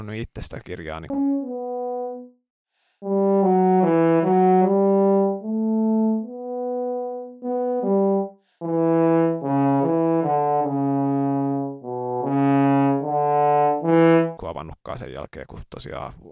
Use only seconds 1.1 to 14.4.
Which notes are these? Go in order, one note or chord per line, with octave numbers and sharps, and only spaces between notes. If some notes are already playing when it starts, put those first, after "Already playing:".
Already playing: C#4
B3
G3
F#3
E3
F#3
G3
A3
B3
B3
G3
E3
C#3
E3
D3
C#3
B2
C#3
D3
E3